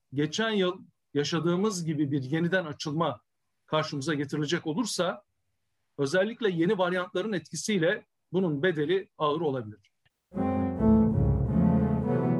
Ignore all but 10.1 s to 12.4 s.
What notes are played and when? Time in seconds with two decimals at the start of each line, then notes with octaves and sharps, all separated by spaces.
10.35 F#2 F#3 G#3 C4
10.76 G#1 C#2 E3 A3
11.11 C2 F2 G#2 C#3
11.47 E2 C#3 F3 G#3 A3
12.05 C3 E3 F#3 A3 B3